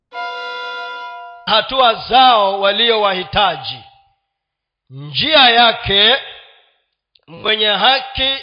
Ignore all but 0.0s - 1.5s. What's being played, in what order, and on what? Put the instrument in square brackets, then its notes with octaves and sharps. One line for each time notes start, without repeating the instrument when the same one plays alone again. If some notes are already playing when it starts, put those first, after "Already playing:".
[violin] B4 F5